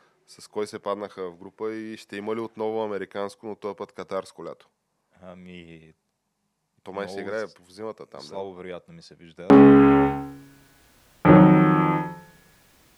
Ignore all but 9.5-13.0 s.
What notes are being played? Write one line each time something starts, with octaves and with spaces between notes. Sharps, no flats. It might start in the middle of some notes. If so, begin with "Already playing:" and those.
Already playing: C#2 C#3 G#3 C#4
F2 D#3 F#3